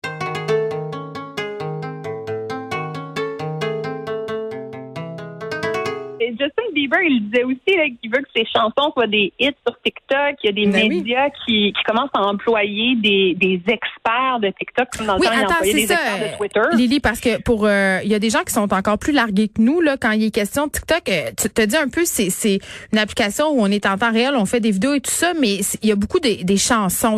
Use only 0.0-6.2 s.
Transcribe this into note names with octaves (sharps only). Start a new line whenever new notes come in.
D#3 C5
F#4
D#3
G#4
A3 A4
D#3
C#4
C#4
G#3 G#4
D#3
C4
A2
A2
C4
D#3 F#4
C#4
C#4 A4
D#3
A3 G#4
C4
A3
A3
C3
C3
E3
G#3
A3
D#4
A3 E4
F#4
C3 G#4